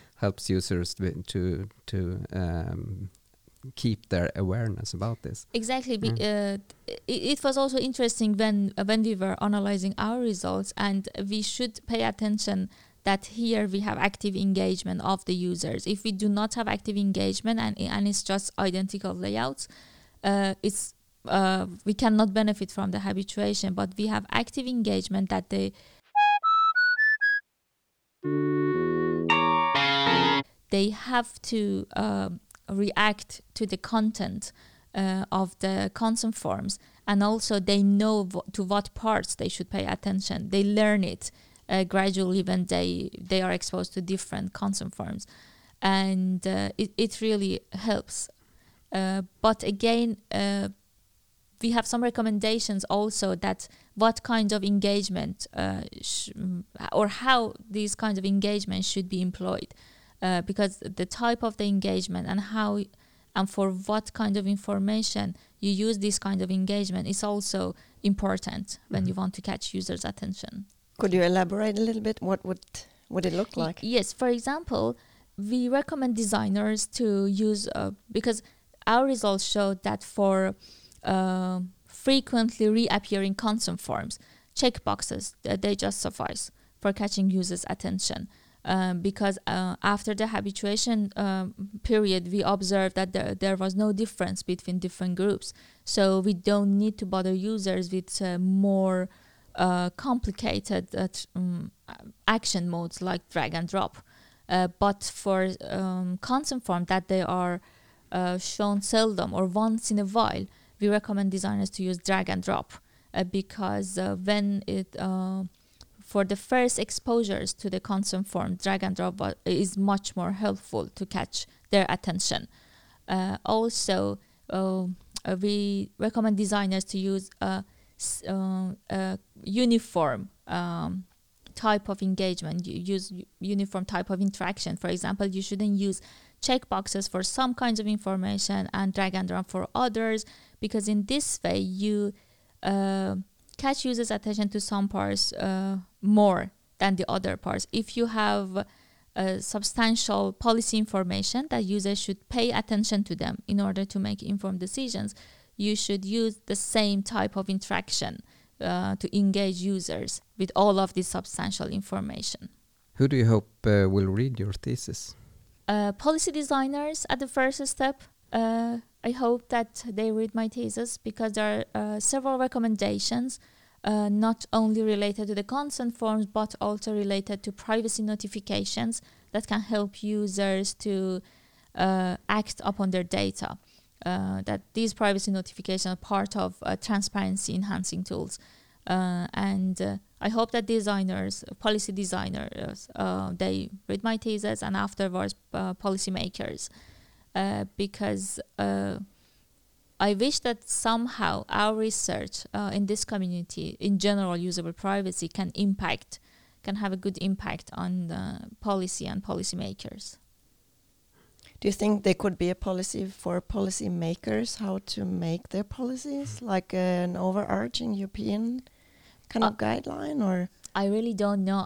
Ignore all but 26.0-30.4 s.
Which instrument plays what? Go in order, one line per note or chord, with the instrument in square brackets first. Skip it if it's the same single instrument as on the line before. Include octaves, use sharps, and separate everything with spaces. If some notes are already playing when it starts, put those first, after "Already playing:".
[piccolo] G#5
E6
F#6
A6
G#6
[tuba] D3 [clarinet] F#4
[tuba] E2
[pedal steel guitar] C#5 A#5 [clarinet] D6
[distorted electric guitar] C#3
[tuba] F2 [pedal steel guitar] A#4 [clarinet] A5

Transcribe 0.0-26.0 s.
helps users to to um, keep their awareness about this. Exactly. Mm. Uh, it, it, was also interesting when when we were analyzing our results, and we should pay attention that here we have active engagement of the users. If we do not have active engagement and and it's just identical layouts, uh, it's uh, we cannot benefit from the habituation, but we have active engagement that they